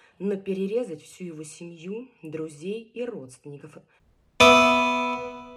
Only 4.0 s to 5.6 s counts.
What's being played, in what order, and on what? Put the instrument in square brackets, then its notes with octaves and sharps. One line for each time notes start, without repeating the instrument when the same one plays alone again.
[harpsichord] B3 E5 D6 D#6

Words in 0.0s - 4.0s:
но перерезать всю его семью, друзей и родственников,